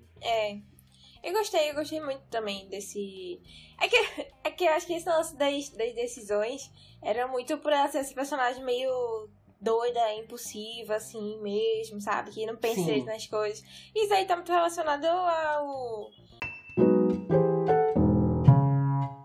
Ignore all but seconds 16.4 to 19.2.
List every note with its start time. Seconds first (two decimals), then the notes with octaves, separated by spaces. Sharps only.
16.42 E7
16.77 F#3 G#3 B3 D#4 F#4 B4
17.29 E3 G4 G#4 C5
17.68 A4 F#5
17.96 E1 G#2
18.48 C#3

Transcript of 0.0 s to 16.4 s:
É. Eu gostei, eu gostei muito também desse. É que, é que eu acho que esse lance das, das decisões era muito por ela ser esse personagem meio doida, impulsiva, assim mesmo, sabe? Que não pensa Sim. nas coisas. Isso aí tá muito relacionado ao.